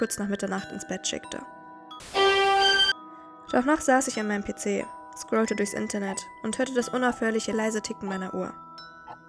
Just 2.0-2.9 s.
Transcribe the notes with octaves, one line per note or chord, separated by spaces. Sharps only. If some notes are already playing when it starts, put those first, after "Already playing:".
G4
G6